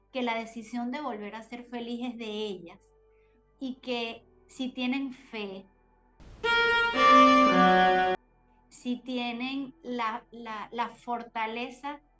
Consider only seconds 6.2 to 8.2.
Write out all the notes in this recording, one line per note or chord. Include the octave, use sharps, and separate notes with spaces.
A#4
C4 D5
F#3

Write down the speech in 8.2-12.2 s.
si tienen la, fortaleza